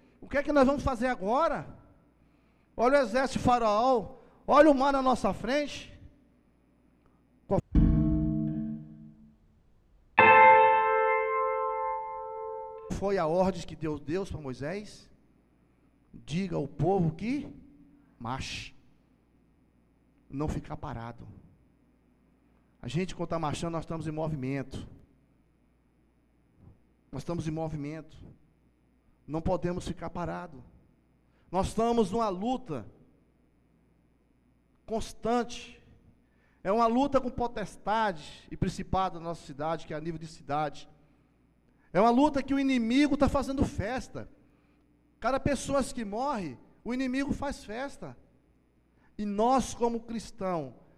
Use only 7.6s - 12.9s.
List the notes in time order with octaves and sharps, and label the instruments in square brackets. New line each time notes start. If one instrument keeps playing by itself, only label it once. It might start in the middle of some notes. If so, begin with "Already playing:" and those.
[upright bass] D#3 A3
[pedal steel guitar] A4 C5 A5